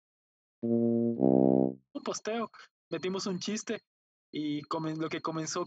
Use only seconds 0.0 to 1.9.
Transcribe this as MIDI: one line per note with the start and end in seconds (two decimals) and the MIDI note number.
0.63 1.11 46
1.18 1.66 36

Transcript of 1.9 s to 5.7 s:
un posteo, metimos un chiste y lo que comenzó